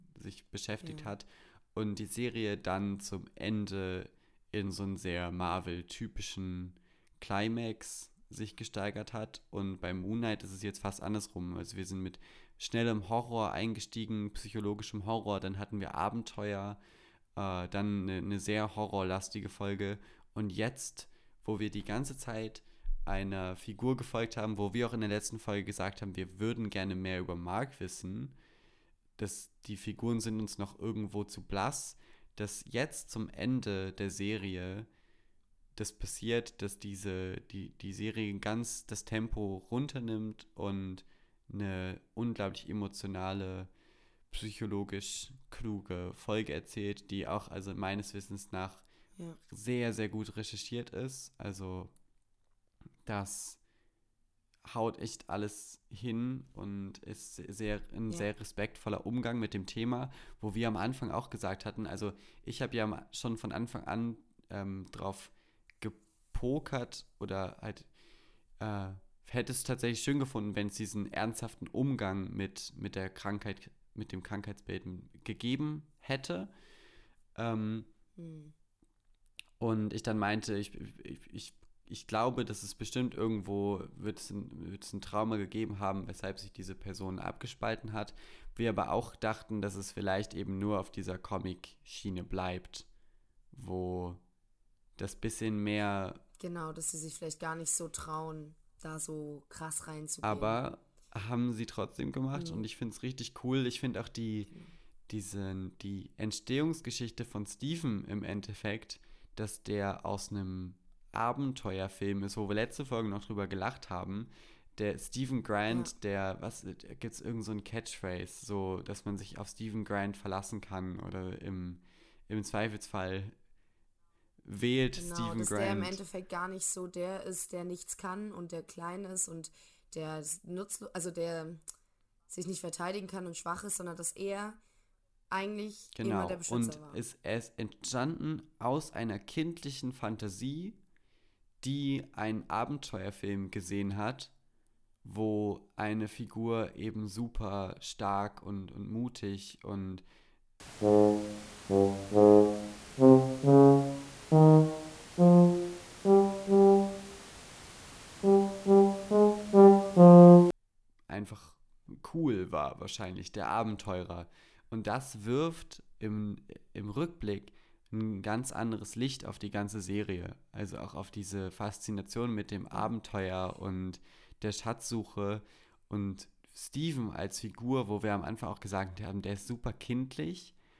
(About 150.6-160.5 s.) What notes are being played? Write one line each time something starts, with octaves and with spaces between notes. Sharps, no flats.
G#2
G2
G#2
C3
C#3
D#3
F3
G3
G3
G3
G3
G#3
G3
F3